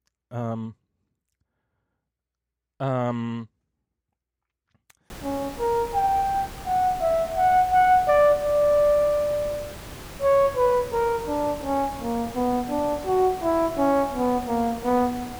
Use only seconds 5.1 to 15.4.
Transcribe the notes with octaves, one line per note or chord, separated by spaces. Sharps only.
C#4
A#4
G5
F#5
E5
F#5
F#5
D5
D5
C#5
B4
A#4
D4
C#4
A#3
B3
D4
F#4
E4
C#4
B3
A#3
B3